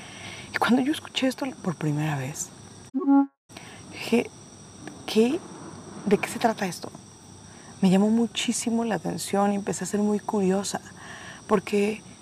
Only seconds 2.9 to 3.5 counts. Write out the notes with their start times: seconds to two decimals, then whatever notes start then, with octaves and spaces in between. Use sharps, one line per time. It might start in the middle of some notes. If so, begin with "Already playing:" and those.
2.94 C4
3.00 F#4
3.05 C#4